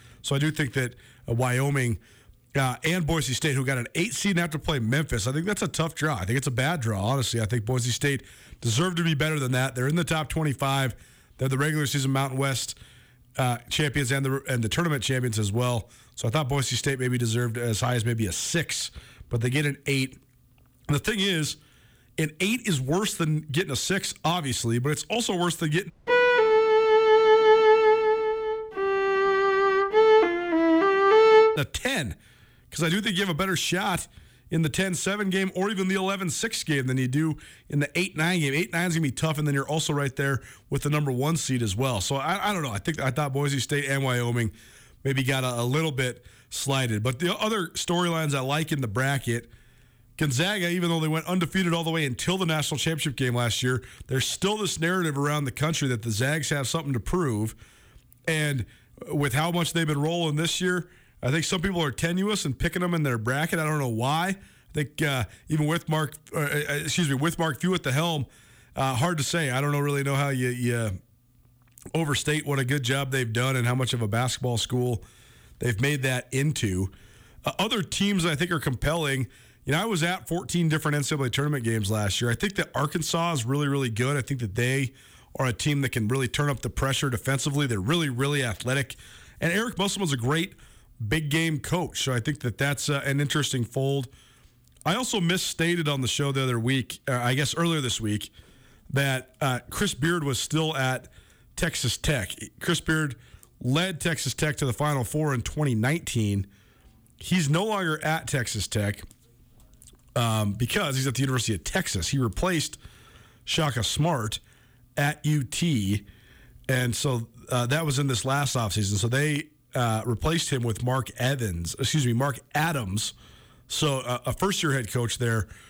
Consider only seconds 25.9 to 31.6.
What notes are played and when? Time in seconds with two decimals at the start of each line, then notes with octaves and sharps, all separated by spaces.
26.09 B4
26.38 A4
28.75 G4
29.93 A4
30.23 F4
30.52 E4
30.81 G4
31.11 A4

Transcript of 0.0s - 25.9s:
so I do think that uh, Wyoming uh, and Boise State, who got an eight seed and have to play Memphis, I think that's a tough draw. I think it's a bad draw, honestly. I think Boise State deserved to be better than that. They're in the top twenty-five. They're the regular season Mountain West uh, champions and the and the tournament champions as well. So I thought Boise State maybe deserved as high as maybe a six, but they get an eight. And the thing is, an eight is worse than getting a six, obviously, but it's also worse than getting